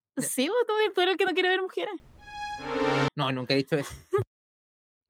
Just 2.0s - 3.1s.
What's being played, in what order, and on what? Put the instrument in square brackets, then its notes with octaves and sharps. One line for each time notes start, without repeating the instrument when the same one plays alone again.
[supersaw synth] G#5
C#3 C4 D4 A4 A#4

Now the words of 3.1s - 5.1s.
No, nunca he dicho eso.